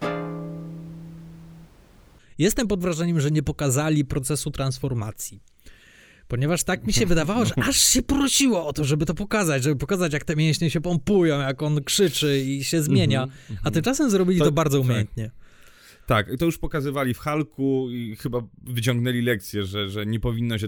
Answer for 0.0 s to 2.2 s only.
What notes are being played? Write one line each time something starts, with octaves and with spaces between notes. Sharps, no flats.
E3 D4 G#4 C5 D5 F5